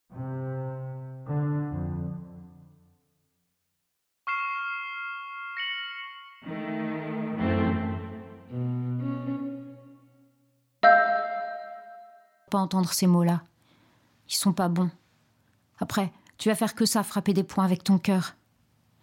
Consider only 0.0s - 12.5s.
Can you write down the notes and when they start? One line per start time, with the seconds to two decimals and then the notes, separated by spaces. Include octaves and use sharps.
0.11 C3
1.27 D3
1.70 F2
4.27 C#6 F6 C7 E7
5.57 A#6 C#7 F#7
6.45 D#3 A3
7.34 F#2 A2 E3 A3 C4
8.51 B2
9.00 C#4
10.83 D#5 F5 E6 G6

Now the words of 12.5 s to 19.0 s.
pas entendre ces mots-là. Ils sont pas bons. Après, tu vas faire que ça, frapper des poings avec ton cœur.